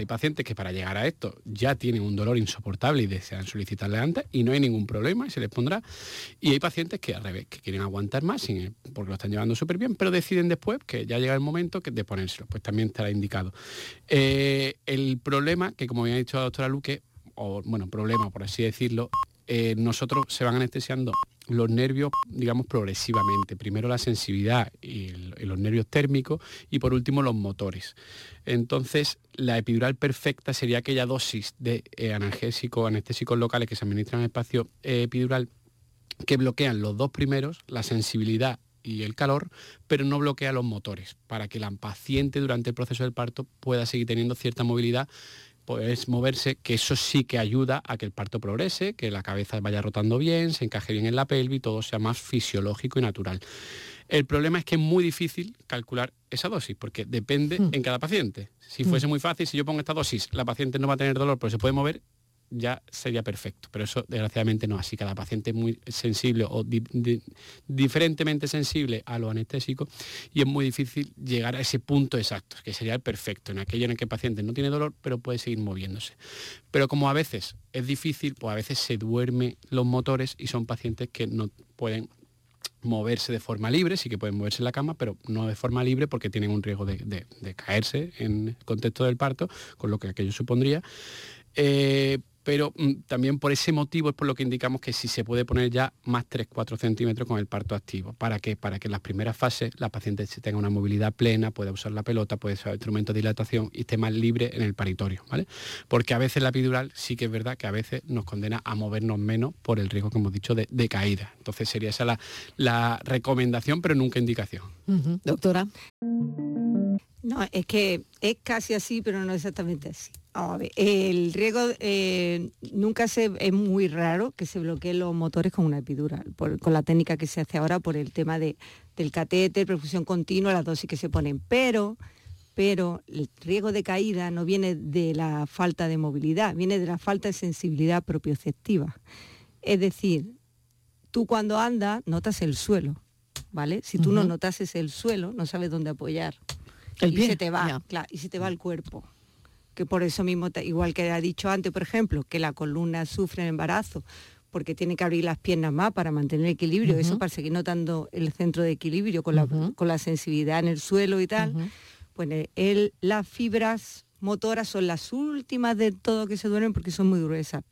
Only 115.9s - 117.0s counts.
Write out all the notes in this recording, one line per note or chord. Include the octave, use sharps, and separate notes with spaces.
A#3
D3
D4
A#3
G3